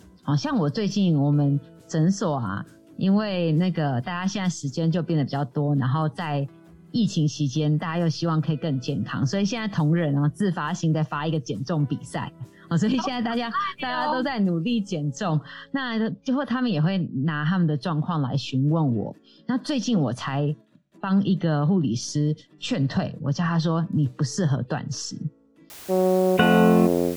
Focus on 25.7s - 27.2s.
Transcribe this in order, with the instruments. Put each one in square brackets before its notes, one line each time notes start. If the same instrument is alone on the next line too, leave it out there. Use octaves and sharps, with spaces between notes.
[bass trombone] F#3
[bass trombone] F2 [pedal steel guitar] F3 A3 F#5